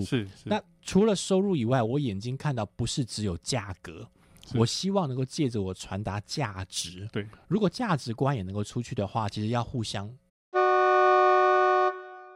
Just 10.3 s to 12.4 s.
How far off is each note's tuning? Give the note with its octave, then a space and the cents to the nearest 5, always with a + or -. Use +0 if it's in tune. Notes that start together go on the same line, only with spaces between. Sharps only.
F#4 +0 D5 +45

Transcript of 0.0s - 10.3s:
是是。那除了收入以外，我眼睛看到不是只有价格，我希望能够借着我传达价值。对。如果价值观也能够出去的话，其实要互相。